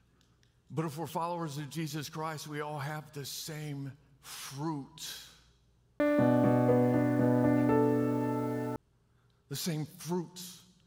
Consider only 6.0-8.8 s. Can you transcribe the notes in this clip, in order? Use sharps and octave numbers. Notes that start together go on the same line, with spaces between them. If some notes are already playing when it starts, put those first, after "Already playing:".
Already playing: D4
B2
B2
B3
D4
B2
D4
A4